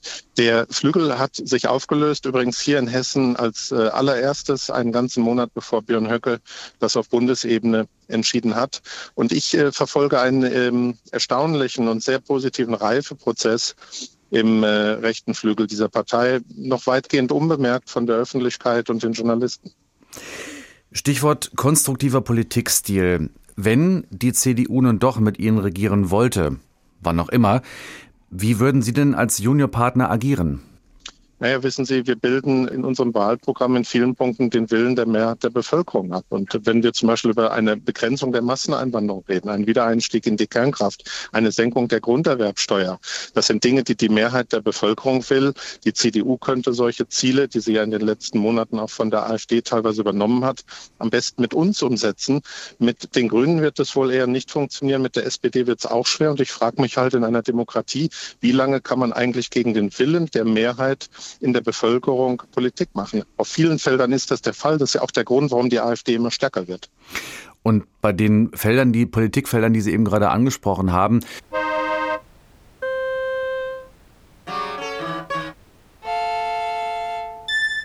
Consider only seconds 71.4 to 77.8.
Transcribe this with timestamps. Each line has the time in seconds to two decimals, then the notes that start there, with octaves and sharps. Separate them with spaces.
71.53 D#4 C5
72.83 C5
74.47 C#3 F#3 G3
74.78 C#4 A4
74.99 D#3 E3
75.30 D#3 C#5
76.04 A4 F5
77.48 A6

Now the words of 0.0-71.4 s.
Der Flügel hat sich aufgelöst, übrigens hier in Hessen als äh, allererstes einen ganzen Monat bevor Björn Höcke das auf Bundesebene entschieden hat. Und ich äh, verfolge einen ähm, erstaunlichen und sehr positiven Reifeprozess im äh, rechten Flügel dieser Partei noch weitgehend unbemerkt von der Öffentlichkeit und den Journalisten. Stichwort konstruktiver Politikstil. Wenn die CDU nun doch mit Ihnen regieren wollte, wann auch immer, wie würden Sie denn als Juniorpartner agieren? Naja, wissen Sie, wir bilden in unserem Wahlprogramm in vielen Punkten den Willen der Mehrheit der Bevölkerung ab. Und wenn wir zum Beispiel über eine Begrenzung der Masseneinwanderung reden, einen Wiedereinstieg in die Kernkraft, eine Senkung der Grunderwerbsteuer, das sind Dinge, die die Mehrheit der Bevölkerung will. Die CDU könnte solche Ziele, die sie ja in den letzten Monaten auch von der AfD teilweise übernommen hat, am besten mit uns umsetzen. Mit den Grünen wird es wohl eher nicht funktionieren, mit der SPD wird es auch schwer. Und ich frage mich halt in einer Demokratie, wie lange kann man eigentlich gegen den Willen der Mehrheit in der Bevölkerung Politik machen. Auf vielen Feldern ist das der Fall. Das ist ja auch der Grund, warum die AfD immer stärker wird. Und bei den Feldern, die Politikfeldern, die Sie eben gerade angesprochen haben,